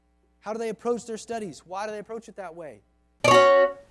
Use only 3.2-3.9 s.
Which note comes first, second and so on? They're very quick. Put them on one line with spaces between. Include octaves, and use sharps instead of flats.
D5 C#5 F#4 C#4